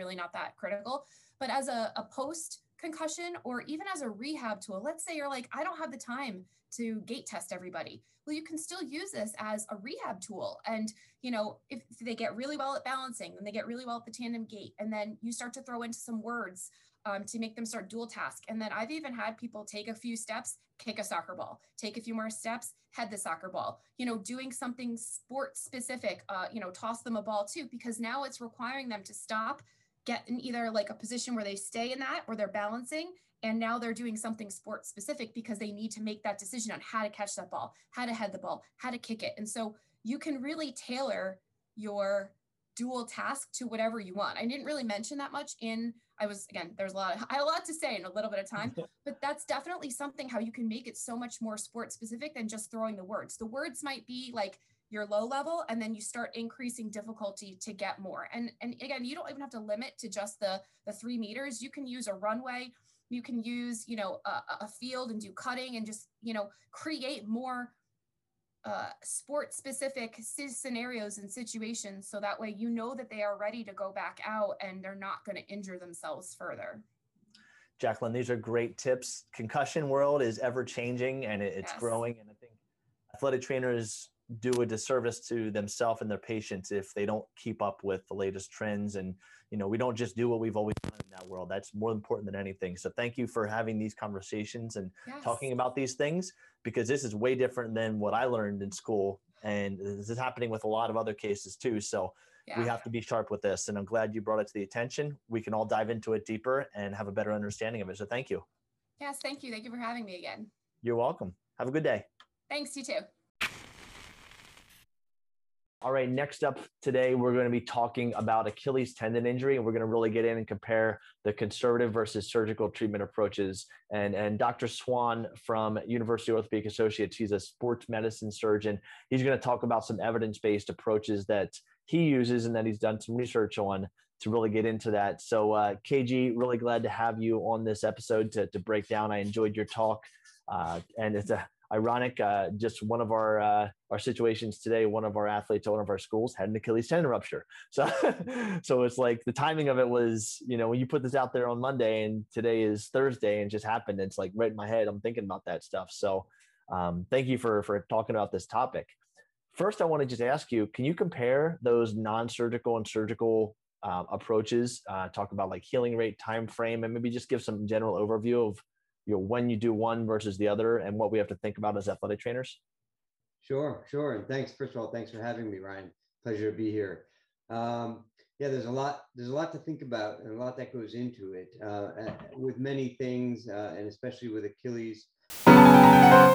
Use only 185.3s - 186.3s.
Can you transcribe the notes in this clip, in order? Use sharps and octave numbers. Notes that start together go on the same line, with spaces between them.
C#3 F#3 B3 A#5
A5
G#5
G5
A#5
G5
F#5
C5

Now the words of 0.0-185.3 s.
really not that critical. But as a, a post concussion or even as a rehab tool, let's say you're like, I don't have the time to gait test everybody. Well, you can still use this as a rehab tool. And, you know, if they get really well at balancing and they get really well at the tandem gait, and then you start to throw into some words um, to make them start dual task. And then I've even had people take a few steps, kick a soccer ball, take a few more steps, head the soccer ball, you know, doing something sport specific, uh, you know, toss them a ball too, because now it's requiring them to stop, get in either like a position where they stay in that or they're balancing. And now they're doing something sport specific because they need to make that decision on how to catch that ball, how to head the ball, how to kick it. And so you can really tailor your dual task to whatever you want. I didn't really mention that much in I was again there's a lot of, I had a lot to say in a little bit of time, but that's definitely something how you can make it so much more sport specific than just throwing the words. The words might be like your low level and then you start increasing difficulty to get more. And and again, you don't even have to limit to just the the 3 meters. You can use a runway, you can use, you know, a, a field and do cutting and just, you know, create more uh, sport specific scenarios and situations so that way you know that they are ready to go back out and they're not going to injure themselves further. Jacqueline, these are great tips. Concussion world is ever changing and it's yes. growing. And I think athletic trainers do a disservice to themselves and their patients if they don't keep up with the latest trends. And you know we don't just do what we've always done in that world. That's more important than anything. So thank you for having these conversations and yes. talking about these things because this is way different than what i learned in school. And this is happening with a lot of other cases too. So yeah. we have to be sharp with this. And i'm glad you brought it to the attention. We can all dive into it deeper and have a better understanding of it. So thank you. Yes thank you. Thank you for having me again. You're welcome. Have a good day. Thanks you too all right, next up today, we're going to be talking about Achilles tendon injury, and we're going to really get in and compare the conservative versus surgical treatment approaches. And, and Dr. Swan from University Orthopedic Associates, he's a sports medicine surgeon. He's going to talk about some evidence based approaches that he uses and that he's done some research on to really get into that. So, uh, KG, really glad to have you on this episode to, to break down. I enjoyed your talk. Uh, and it's a, ironic. Uh, just one of our uh, our situations today. One of our athletes at one of our schools had an Achilles tendon rupture. So, so it's like the timing of it was, you know, when you put this out there on Monday and today is Thursday and just happened. It's like right in my head. I'm thinking about that stuff. So, um, thank you for for talking about this topic. First, I want to just ask you: Can you compare those non-surgical and surgical uh, approaches? Uh, talk about like healing rate, time frame, and maybe just give some general overview of you know when you do one versus the other and what we have to think about as athletic trainers sure sure. And thanks first of all thanks for having me ryan. Pleasure to be here. Um, yeah there's a lot there's a lot to think about and a lot that goes into it. Uh, with many things uh, and especially with achilles